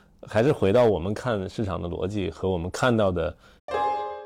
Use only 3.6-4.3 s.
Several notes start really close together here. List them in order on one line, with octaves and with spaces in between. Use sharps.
D5 C5 G#4